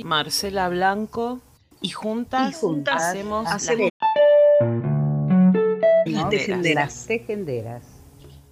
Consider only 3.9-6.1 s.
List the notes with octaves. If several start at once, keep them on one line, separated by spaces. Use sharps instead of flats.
A5
D5
A#2
D2
F#3
A4
E5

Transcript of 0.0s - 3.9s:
Marcela Blanco y juntas, hacemos, las,